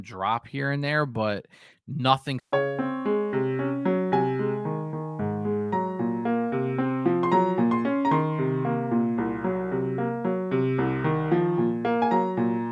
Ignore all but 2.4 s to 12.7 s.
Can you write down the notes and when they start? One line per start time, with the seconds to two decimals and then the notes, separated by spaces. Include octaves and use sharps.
2.52 C#3 C#5
2.79 C4
3.05 G#3
3.33 C3
3.59 C#4
3.85 F#3
4.12 C3 G#5
4.39 G#3
4.65 D#3
4.93 D#3
5.19 G#2
5.45 G#3
5.72 F#3 A#5
5.99 A#2
6.25 A#3
6.52 C3
6.78 C4
7.06 F3
7.23 C6
7.32 F#3 A#5
7.58 A#2
7.71 C6
7.85 C#4
8.05 A#5
8.11 D#3 C6
8.39 C3
8.65 A#3
8.91 A#2
9.18 C2
9.44 F#3
9.71 C3
9.98 A#3
10.25 F#3
10.51 C3
10.78 C2
11.04 D#3
11.32 F3
11.58 A#2
11.85 A#3
12.02 G#5
12.11 F#3 A#5
12.37 A#2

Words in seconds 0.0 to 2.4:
drop here and there, but nothing